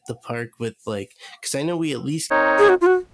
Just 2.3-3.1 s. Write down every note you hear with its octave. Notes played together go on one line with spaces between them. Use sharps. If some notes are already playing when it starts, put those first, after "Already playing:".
Already playing: C4 D#4 A#4 C#5
G#4
F#4
F4
F#4